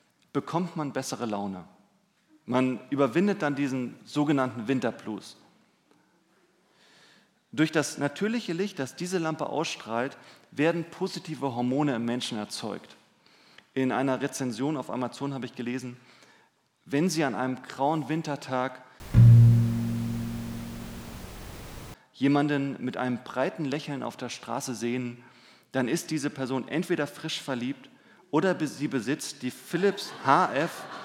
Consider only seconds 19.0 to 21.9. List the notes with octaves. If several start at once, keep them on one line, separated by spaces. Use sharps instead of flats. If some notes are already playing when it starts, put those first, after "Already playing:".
A#2 F#3